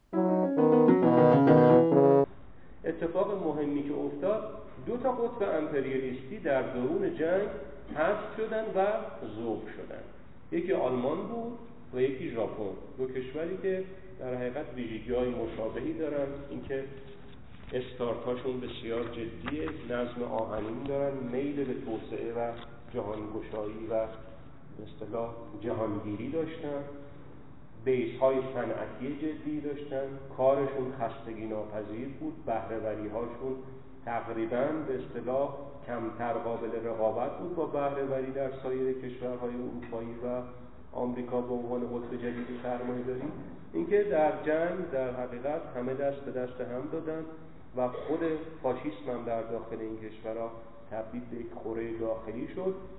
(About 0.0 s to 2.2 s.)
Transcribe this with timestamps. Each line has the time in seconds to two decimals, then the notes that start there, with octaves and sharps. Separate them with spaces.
0.13 F#3 E4
0.28 D#4
0.43 C#4
0.57 D#3 B3
0.72 B3
0.88 F#3
1.02 B2 E3
1.17 D#3
1.32 C#3
1.47 B2 D#3
1.69 E3
1.92 C#3 E3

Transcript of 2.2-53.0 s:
اتفاق مهمی که افتاد دو تا قطب امپریالیستی در درون جنگ حذف شدن و ذوب شدن. یکی آلمان بود و یکی ژاپن. دو کشوری که در حقیقت ویژگی های مشابهی دارن. اینکه استارتاشون بسیار جدیه نظم آهنین دارن میل به توسعه و جهانگشایی و اصطلاح جهانگیری داشتن. بیس های صنعتی جدی داشتن. کارشون خستگی ناپذیر بود بهرهوری هاشون تقریبا به اصطلاح کمتر قابل رقابت بود با بهرهوری در سایر کشورهای اروپایی و آمریکا به عنوان قطب جدید سرمایه داری اینکه در جنگ در حقیقت همه دست به دست هم دادن و خود فاشیسم هم در داخل این کشورها تبدیل به یک خوره داخلی شد.